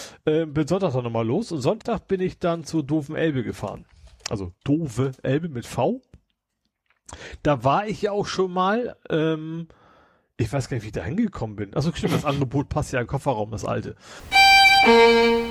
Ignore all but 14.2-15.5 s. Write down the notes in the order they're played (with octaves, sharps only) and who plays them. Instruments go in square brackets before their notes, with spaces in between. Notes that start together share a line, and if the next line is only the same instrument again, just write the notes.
[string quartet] G5
A#3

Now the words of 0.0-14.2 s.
Ähm, bin Sonntag dann nochmal los und Sonntag bin ich dann zur doofen Elbe gefahren. Also doofe Elbe mit V. Da war ich ja auch schon mal, ähm, ich weiß gar nicht, wie ich da hingekommen bin. Also stimmt, das Angebot passt ja im Kofferraum, das alte.